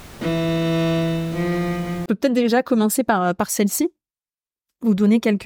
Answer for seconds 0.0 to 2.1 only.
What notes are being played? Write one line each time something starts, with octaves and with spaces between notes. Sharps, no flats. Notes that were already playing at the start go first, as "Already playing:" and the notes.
E3
F3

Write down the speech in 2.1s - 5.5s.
peux peut-être déjà commencer par, euh, celle-ci, vous donner quelques,